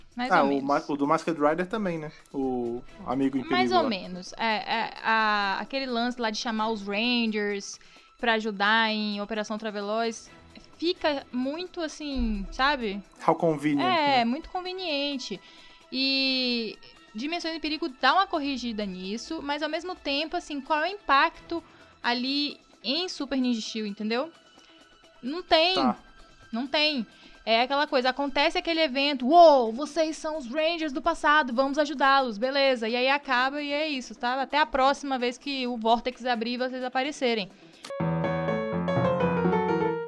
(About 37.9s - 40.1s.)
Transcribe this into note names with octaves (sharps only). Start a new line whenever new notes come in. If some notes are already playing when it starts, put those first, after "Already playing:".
Already playing: C#5
E2
E2 C#5
A3 C#5
F2
C#5
F#1
C5
F2 B4
A#4
F#3
A4
E3 A#4
A4
A#4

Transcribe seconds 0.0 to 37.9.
Mais ah, ou o, menos. O do Masked Rider também, né? O amigo em Mais ou lá. menos. É, é, a- aquele lance lá de chamar os Rangers pra ajudar em Operação Traveloz fica muito assim, sabe? How convenient. É, né? muito conveniente. E Dimensões em Perigo dá uma corrigida nisso, mas ao mesmo tempo, assim, qual é o impacto ali em Super Ninja Steel, entendeu? Não tem. Tá. Não tem. É aquela coisa, acontece aquele evento, uou, vocês são os Rangers do passado, vamos ajudá-los, beleza. E aí acaba e é isso, tá? Até a próxima vez que o Vortex abrir e vocês aparecerem.